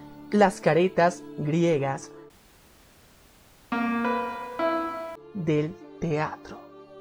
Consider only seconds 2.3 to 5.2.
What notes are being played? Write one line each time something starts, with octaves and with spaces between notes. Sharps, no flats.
A#3
B4
E4